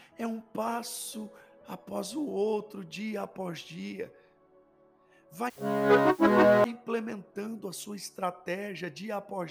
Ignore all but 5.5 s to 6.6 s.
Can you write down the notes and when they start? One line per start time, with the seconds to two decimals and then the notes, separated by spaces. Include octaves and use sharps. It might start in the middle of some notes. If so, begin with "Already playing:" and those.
5.59 C#3 G#3
5.89 G#4 B4
6.05 D#4 F#4
6.21 B2 G#3 C#4 E4
6.37 D#4 F#4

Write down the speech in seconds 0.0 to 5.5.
é um passo após o outro, dia após dia. Vá